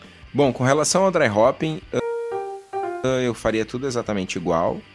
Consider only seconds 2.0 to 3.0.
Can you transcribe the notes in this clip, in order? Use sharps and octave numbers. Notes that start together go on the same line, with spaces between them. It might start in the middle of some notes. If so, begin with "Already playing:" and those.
Already playing: A#4
G4
G4
F4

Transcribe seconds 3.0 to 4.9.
eu faria tudo exatamente igual,